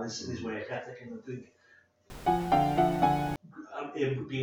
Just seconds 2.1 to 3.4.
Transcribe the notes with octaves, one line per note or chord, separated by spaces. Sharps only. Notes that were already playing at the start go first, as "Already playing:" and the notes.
F3 F#5 G#5
D3 F5 G5
F3 E5 F#5
D3 F#5 G#5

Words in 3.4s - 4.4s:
him being